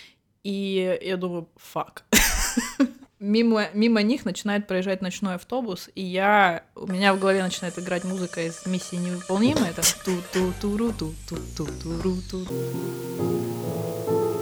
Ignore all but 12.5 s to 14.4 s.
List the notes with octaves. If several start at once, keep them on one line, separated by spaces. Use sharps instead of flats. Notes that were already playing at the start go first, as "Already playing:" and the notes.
Already playing: C3 F3 A#4
C3 F3
A#2 F3 G#4
A2 E3
A2 F3 A4
G#4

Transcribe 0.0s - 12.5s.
И я думаю, фак. мимо, мимо них начинает проезжать ночной автобус, и я, у меня в голове начинает играть музыка из «Миссии невыполнимая», это ту ту ту ру ту ту ту ту ру ту